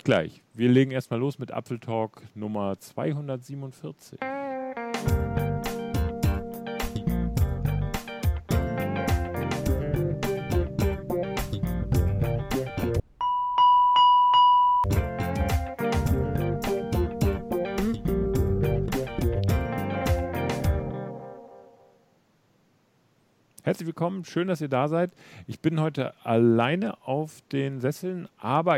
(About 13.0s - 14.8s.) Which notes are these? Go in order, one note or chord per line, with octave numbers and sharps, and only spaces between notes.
B5
B5
B5
B5